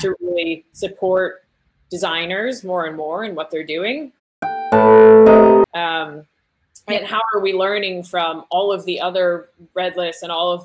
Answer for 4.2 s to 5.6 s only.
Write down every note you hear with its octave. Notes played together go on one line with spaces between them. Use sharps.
G5
A2 B4 A5
C3 D#5 A#5